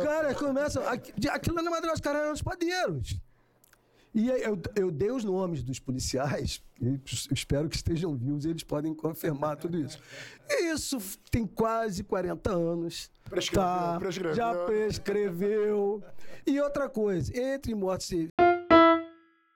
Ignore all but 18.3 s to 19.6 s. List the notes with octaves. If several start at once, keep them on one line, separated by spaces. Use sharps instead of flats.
F4
E4